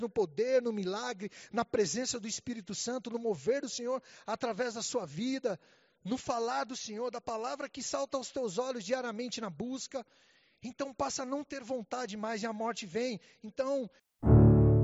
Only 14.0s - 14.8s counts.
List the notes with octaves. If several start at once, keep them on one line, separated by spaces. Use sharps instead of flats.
D2 A2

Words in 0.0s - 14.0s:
no poder, no milagre, na presença do Espírito Santo, no mover do Senhor através da sua vida, no falar do Senhor, da palavra que salta aos teus olhos diariamente na busca. Então passa a não ter vontade mais e a morte vem. Então,